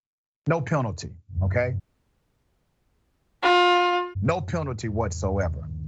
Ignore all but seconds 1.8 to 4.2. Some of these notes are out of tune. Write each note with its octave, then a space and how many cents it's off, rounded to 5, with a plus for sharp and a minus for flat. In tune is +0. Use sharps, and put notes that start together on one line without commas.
F4 +25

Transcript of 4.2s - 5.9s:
No penalty whatsoever.